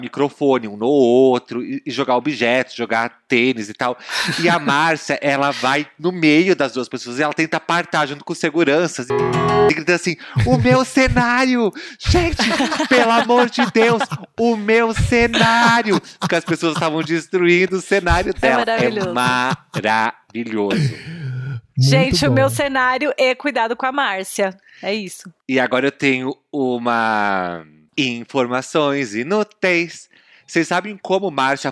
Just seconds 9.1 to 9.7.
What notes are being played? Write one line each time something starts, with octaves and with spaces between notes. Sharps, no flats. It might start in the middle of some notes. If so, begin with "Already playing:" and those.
Already playing: B2 G#4
E2
E2 F#4
G#3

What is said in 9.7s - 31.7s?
e grita assim: O meu cenário! Gente, pelo amor de Deus, o meu cenário! Porque as pessoas estavam destruindo o cenário dela. maravilhoso. maravilhoso. Muito Gente, o bom. meu cenário é cuidado com a Márcia. É isso. E agora eu tenho uma informações inúteis. Vocês sabem como Márcia